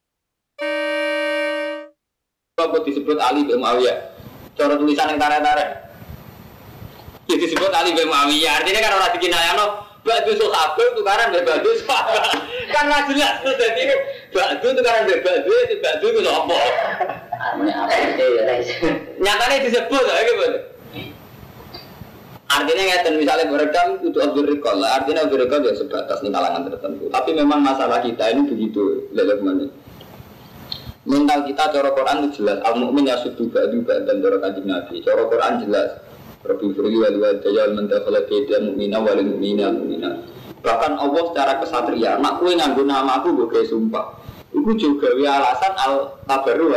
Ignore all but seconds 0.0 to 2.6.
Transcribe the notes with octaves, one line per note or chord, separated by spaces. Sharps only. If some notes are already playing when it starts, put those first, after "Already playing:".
D#4 D5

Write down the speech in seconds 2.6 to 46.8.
apa disebut Ali bin Muawiyah. Cara tulisan yang tarik. Ya disebut Ali bin Muawiyah. Artinya kan orang dikinayano batu sahabat tukaran dari batu sahabat. kan nggak jelas tuh jadi batu tukaran dari batu itu batu itu apa? Nyatanya disebut ya gitu. Artinya ngeten misalnya berekam itu Abdul Rikol lah. Artinya Abdul Rikol ya sebatas di kalangan tertentu. Tapi memang masalah kita ini begitu lelek mana. Mental kita cara Quran itu jelas. Al mukmin ya sudu ba'du dan cara kanjeng Nabi. Cara Quran jelas. Rabbi firli wal wadayal man dakhala baita mu'mina wal mu'mina mu'mina. Bahkan Allah secara kesatria, nak kue nganggo nama aku gue sumpah. Iku juga alasan al tabaru